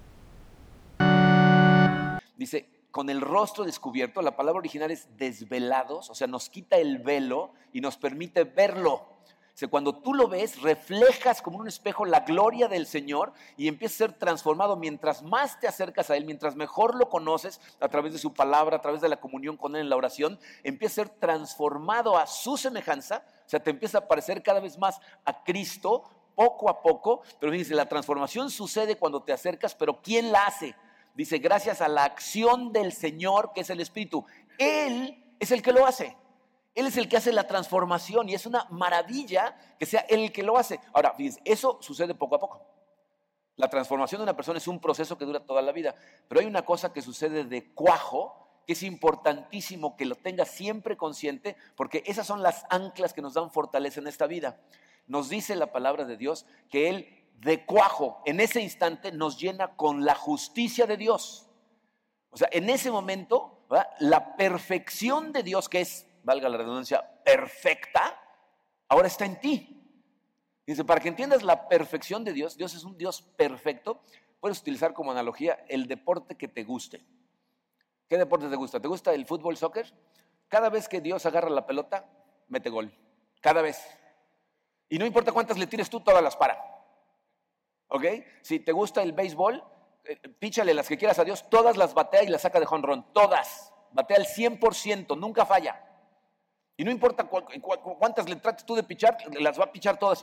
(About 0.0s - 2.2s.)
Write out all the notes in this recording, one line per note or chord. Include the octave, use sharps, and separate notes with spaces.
D3 F#3 F#5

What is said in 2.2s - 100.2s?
dice, con el rostro descubierto, la palabra original es desvelados, o sea, nos quita el velo y nos permite verlo. Sea, cuando tú lo ves, reflejas como un espejo la gloria del Señor y empiezas a ser transformado mientras más te acercas a Él, mientras mejor lo conoces a través de su palabra, a través de la comunión con Él en la oración, empiezas a ser transformado a su semejanza, o sea, te empieza a parecer cada vez más a Cristo poco a poco, pero dice, la transformación sucede cuando te acercas, pero ¿quién la hace? Dice, gracias a la acción del Señor, que es el Espíritu. Él es el que lo hace. Él es el que hace la transformación y es una maravilla que sea Él el que lo hace. Ahora, fíjense, eso sucede poco a poco. La transformación de una persona es un proceso que dura toda la vida, pero hay una cosa que sucede de cuajo, que es importantísimo que lo tengas siempre consciente, porque esas son las anclas que nos dan fortaleza en esta vida nos dice la palabra de Dios que Él de cuajo, en ese instante, nos llena con la justicia de Dios. O sea, en ese momento, la perfección de Dios, que es, valga la redundancia, perfecta, ahora está en ti. Dice, para que entiendas la perfección de Dios, Dios es un Dios perfecto, puedes utilizar como analogía el deporte que te guste. ¿Qué deporte te gusta? ¿Te gusta el fútbol, soccer? Cada vez que Dios agarra la pelota, mete gol. Cada vez. Y no importa cuántas le tires tú, todas las para. ¿Ok? Si te gusta el béisbol, eh, píchale las que quieras a Dios, todas las batea y las saca de jonrón. Todas. Batea al 100%, nunca falla. Y no importa cuántas le trates tú de pichar, las va a pichar todas.